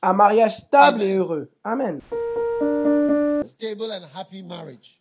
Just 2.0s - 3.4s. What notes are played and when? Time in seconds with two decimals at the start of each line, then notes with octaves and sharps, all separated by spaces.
2.12 A#4
2.36 A#4
2.60 D4
2.85 D4
3.09 D4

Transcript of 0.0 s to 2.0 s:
un mariage stable Amen. et heureux. Amen.